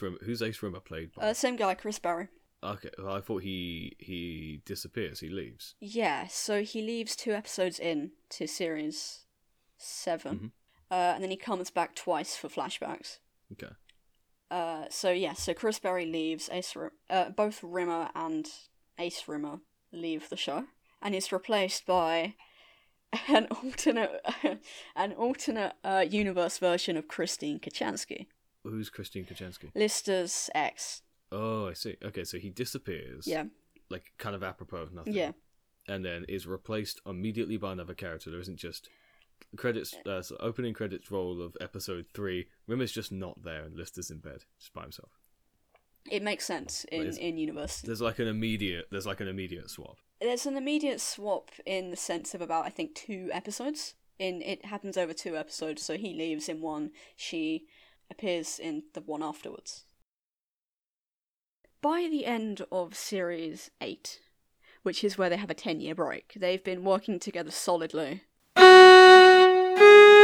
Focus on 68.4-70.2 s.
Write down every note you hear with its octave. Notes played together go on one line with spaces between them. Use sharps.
F#4
G#4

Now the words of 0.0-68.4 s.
Rimmer? Who's Ace Rimmer played by? Uh, same guy, Chris Barrie. Okay, well, I thought he he disappears. He leaves. Yeah, so he leaves two episodes in to series 7 mm-hmm. uh, and then he comes back twice for flashbacks. Okay. Uh, so yeah, so Chris Barrie leaves. Ace, uh, both Rimmer and Ace Rimmer leave the show, and he's replaced by an alternate an alternate uh, universe version of Christine Kochanski, Who's Christine Kochanski? Lister's ex. Oh, I see. Okay, so he disappears. Yeah, Like kind of apropos of nothing. yeah. And then is replaced immediately by another character. There isn't just credits. Uh, so opening credits roll of episode three. Rimmer's just not there, and Lister's in bed just by himself. It makes sense in in universe. There's like an immediate. There's like an immediate swap. There's an immediate swap in the sense of about I think two episodes. In it happens over two episodes, so he leaves in one, she appears in the one afterwards. By the end of series eight, which is where they have a ten year break, they've been working together solidly